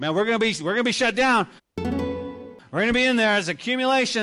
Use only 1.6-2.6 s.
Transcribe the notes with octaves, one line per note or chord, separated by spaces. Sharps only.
A4
B3
C#4
B4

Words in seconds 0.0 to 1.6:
Man, we're gonna be, we're gonna be shut down.